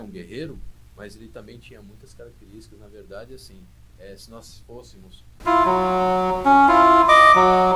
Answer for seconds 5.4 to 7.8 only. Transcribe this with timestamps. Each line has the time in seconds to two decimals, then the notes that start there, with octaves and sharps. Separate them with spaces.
5.46 E4 F4
5.65 F#3
6.45 C#4
6.68 E4 F4
7.09 D#5 D6
7.35 F#3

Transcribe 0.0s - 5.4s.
Um guerreiro, mas ele também tinha muitas características, na verdade, assim, é, se nós fôssemos